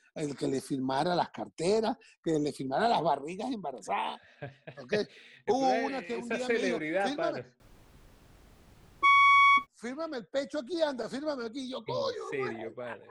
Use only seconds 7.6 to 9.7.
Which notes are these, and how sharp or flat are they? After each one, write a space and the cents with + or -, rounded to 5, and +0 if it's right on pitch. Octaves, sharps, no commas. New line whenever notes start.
C#6 +15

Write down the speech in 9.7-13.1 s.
fírmame el pecho aquí, anda, fírmame aquí. Yo, coño, En serio, pana.